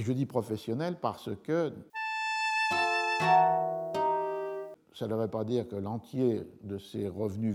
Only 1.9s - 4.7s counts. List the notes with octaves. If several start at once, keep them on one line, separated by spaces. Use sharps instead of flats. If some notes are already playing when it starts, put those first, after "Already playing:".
A5
F4 A4
E3 F#4 A#4
D#4 G4